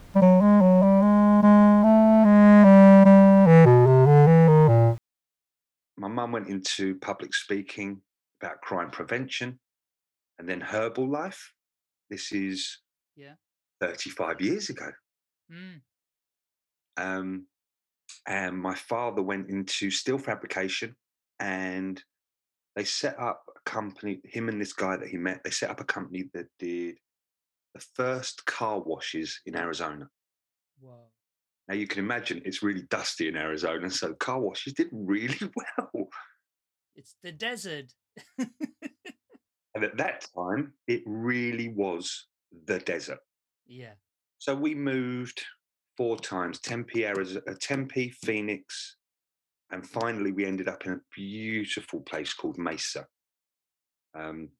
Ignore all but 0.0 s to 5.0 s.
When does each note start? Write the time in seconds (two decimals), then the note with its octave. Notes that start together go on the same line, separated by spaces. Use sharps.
0.16 G3
0.22 F#3
0.41 G#3
0.61 F#3
0.82 G3
1.02 G#3
1.43 G#3
1.84 A3
2.25 G#3
2.64 G3
3.06 G3
3.47 E3
3.66 B2
3.87 C3
4.06 D3
4.27 E3
4.48 D#3
4.68 A#2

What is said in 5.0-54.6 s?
My mum went into public speaking about crime prevention and then Herbalife. This is Yeah. 35 years ago. Mm, Um, and my father went into steel fabrication and they set up a company, him and this guy that he met, they set up a company that did the first car washes in Arizona. whoa. Now you can imagine it's really dusty in Arizona, so car washes did really well. It's the desert. And at that time, it really was the desert. yeah. So we moved four times Tempe, Arizona, Tempe, Phoenix, and finally we ended up in a beautiful place called Mesa, um,